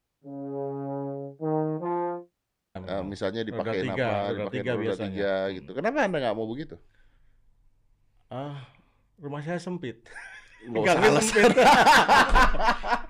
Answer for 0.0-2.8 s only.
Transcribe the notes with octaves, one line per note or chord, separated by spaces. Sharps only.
C#3
D#3
F3